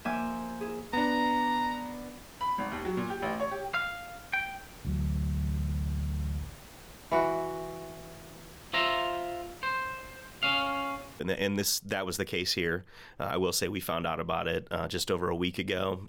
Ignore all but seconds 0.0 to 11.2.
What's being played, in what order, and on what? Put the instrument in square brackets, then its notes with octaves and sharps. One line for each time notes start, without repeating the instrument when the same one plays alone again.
[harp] F3 A#3 E5 G#5 D6 G6
E4 G#4
[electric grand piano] B3 D4 [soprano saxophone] A#5
[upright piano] B5
G#1
D#2
F#3
A#2
G4
A1
C#5
G4
[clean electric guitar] F5
G5
[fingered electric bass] A1 D2 F#3
[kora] E3 F#4
[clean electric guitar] F4 C5 E5 A#5
C5
C#4 F5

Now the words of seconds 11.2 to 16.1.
And, and this that was the case here. Uh, I will say we found out about it uh, just over a week ago,